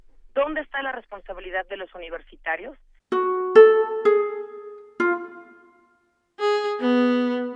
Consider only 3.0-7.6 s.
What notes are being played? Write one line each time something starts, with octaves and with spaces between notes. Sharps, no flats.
F#4
A4
G#4
F4
G#4
B3